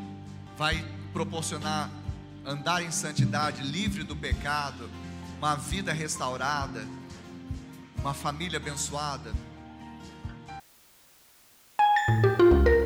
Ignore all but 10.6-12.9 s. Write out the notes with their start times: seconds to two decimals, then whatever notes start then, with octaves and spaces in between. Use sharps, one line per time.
11.79 G#5
11.96 A6
12.08 A2
12.24 G4
12.39 F4
12.51 C#2
12.66 A#4